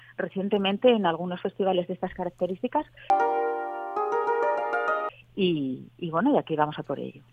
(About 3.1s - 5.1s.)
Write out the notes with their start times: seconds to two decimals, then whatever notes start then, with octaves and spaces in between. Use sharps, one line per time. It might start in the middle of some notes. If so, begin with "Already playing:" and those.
Already playing: G3 D4 F4 D5 F5 G5
3.19 A#4
3.96 G#4
4.12 A#4
4.27 A#4
4.42 D5
4.57 F5
4.73 F5
4.88 D#5